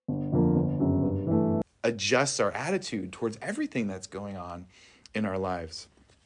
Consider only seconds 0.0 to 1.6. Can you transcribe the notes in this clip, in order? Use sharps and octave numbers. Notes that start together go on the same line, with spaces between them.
G1
F2 D3 F3 A#3
G1
F#2 C#3
G2
E3 A3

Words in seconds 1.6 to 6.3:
adjusts our attitude towards everything that's going on in our lives.